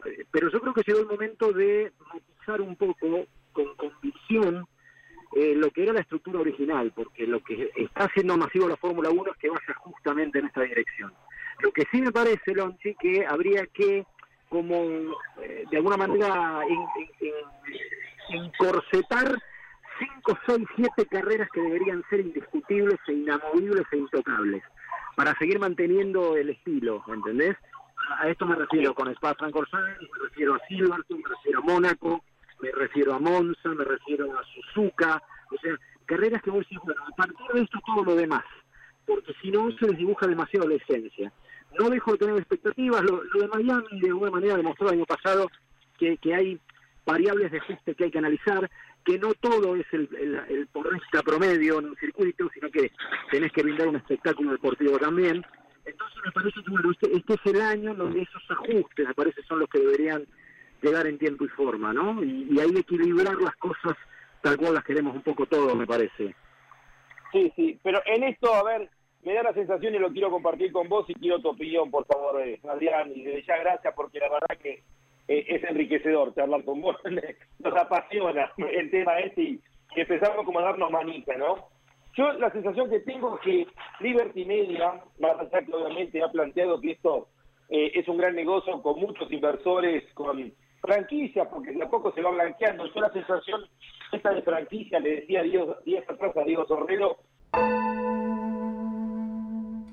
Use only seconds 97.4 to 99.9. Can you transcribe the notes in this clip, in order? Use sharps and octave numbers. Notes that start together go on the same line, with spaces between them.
A3 B4 A5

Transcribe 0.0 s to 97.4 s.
pero yo creo que llegó el momento de matizar un poco con convicción eh, lo que era la estructura original, porque lo que está haciendo masivo la Fórmula 1 es que vaya justamente en esta dirección. Lo que sí me parece, Lonchi, que habría que, como eh, de alguna manera, encorsetar cinco, seis, siete carreras que deberían ser indiscutibles e inamovibles e intocables, para seguir manteniendo el estilo, ¿entendés? A esto me refiero con Spa Francorchamps, me refiero a Silverstone, me refiero a Mónaco, me refiero a Monza, me refiero a Suzuka, o sea, carreras que vos decís, bueno, a partir de esto todo lo demás, porque si no se les dibuja demasiado la esencia no dejo de tener expectativas. Lo, de Miami de alguna manera demostró el año pasado que, que hay variables de ajuste que hay que analizar, que no todo es el, el, el porrista promedio en un circuito, sino que tenés que brindar un espectáculo deportivo también. Entonces me parece que bueno, este, este es el año donde esos ajustes, me parece, son los que deberían llegar en tiempo y forma, ¿no? Y, y que equilibrar las cosas tal cual las queremos un poco todos, me parece. Sí, sí, pero en esto, a ver, me da la sensación y lo quiero compartir con vos y quiero tu opinión, por favor, eh, Adrián, y desde ya gracias porque la verdad que eh, es enriquecedor hablar con vos, nos apasiona el tema este y empezamos como a darnos manita, ¿no? Yo la sensación que tengo es que Liberty Media, más allá que obviamente ha planteado que esto eh, es un gran negocio con muchos inversores, con franquicias, porque de a poco se va blanqueando. Yo la sensación esta de franquicia, le decía días atrás a Diego Sorrero,